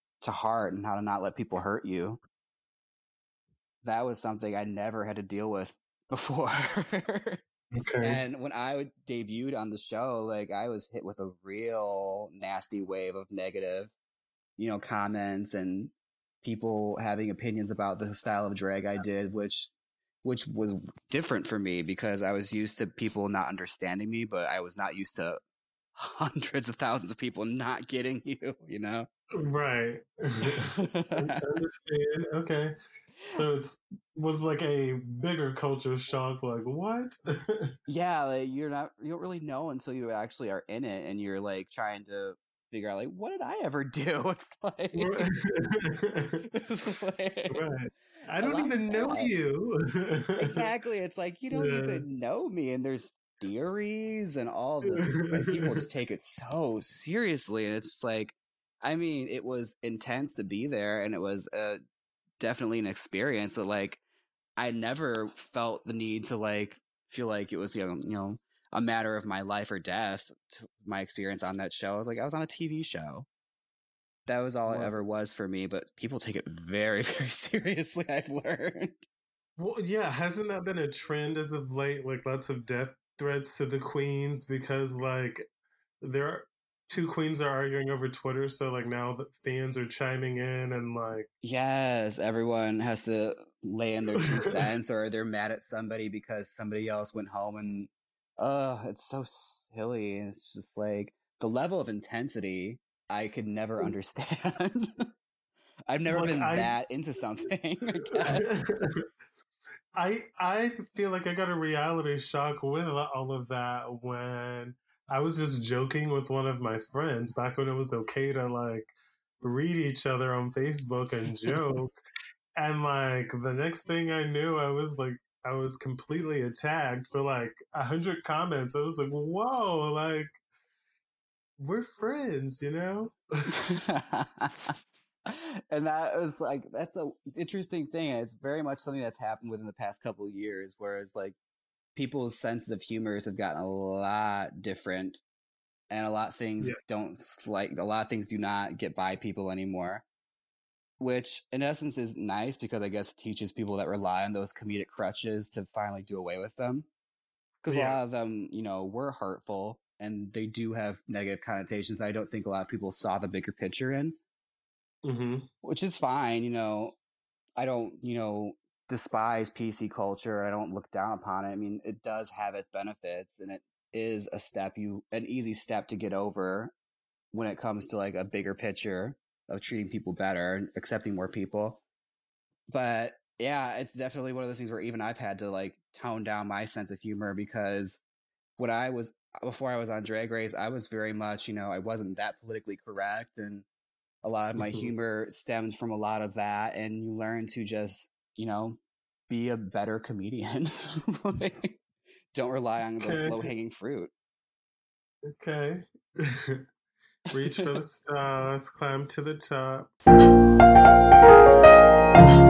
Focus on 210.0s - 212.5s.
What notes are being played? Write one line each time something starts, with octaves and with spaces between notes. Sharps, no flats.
A#1 A#2 F3 G5
F5
G5
F5
G5
A#4
G#4
C#5
D#5
C#2 C#3 F3 F5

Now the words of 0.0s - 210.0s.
to heart and how to not let people hurt you that was something i never had to deal with before Okay. And when I debuted on the show, like I was hit with a real nasty wave of negative, you know, comments and people having opinions about the style of drag I did, which which was different for me because I was used to people not understanding me, but I was not used to hundreds of thousands of people not getting you, you know? Right. Understand. Okay. So it's was like a bigger culture shock. Like what? yeah, like you're not you don't really know until you actually are in it and you're like trying to figure out like what did I ever do? It's like, it's like- right. I don't even know that. you. exactly. It's like you don't Yeah. even know me, and there's theories and all this. like, people just take it so seriously, and it's like, I mean, it was intense to be there, and it was uh, definitely an experience. But like, I never felt the need to like feel like it was you know you know a matter of my life or death. To my experience on that show, I was like, I was on a TV show. That was all it ever was for me, but people take it very, very seriously. I've learned. Well, yeah, hasn't that been a trend as of late? Like lots of death threats to the queens because like there are two queens are arguing over Twitter, so like now the fans are chiming in and like Yes, everyone has to lay in their two cents, or they're mad at somebody because somebody else went home, and uh, it's so silly. It's just like the level of intensity I could never understand. I've never Like, been I- that into something. I. I I feel like I got a reality shock with all of that when I was just joking with one of my friends back when it was okay to like read each other on Facebook and joke. and like the next thing I knew, I was like, I was completely attacked for like a hundred comments. I was like, whoa, like we're friends, you know? and that was like that's a interesting thing. It's very much something that's happened within the past couple of years, whereas like people's senses of humors have gotten a lot different, and a lot of things Yeah. don't like a lot of things do not get by people anymore. Which in essence is nice because I guess it teaches people that rely on those comedic crutches to finally do away with them. Because a lot of them, you know, were hurtful and they do have negative connotations. I don't think a lot of people saw the bigger picture in Mm-hmm. which is fine. You know, I don't, you know, despise PC culture. I don't look down upon it. I mean, it does have its benefits and it is a step you, an easy step to get over when it comes to like a bigger picture of treating people better and accepting more people. But yeah, it's definitely one of those things where even I've had to like tone down my sense of humor because when I was, before I was on Drag Race, I was very much, you know, I wasn't that politically correct and a lot of my Mhm. humor stems from a lot of that and you learn to just you know be a better comedian Like, don't rely on those low hanging fruit Okay. Reach for the stars, climb to the top.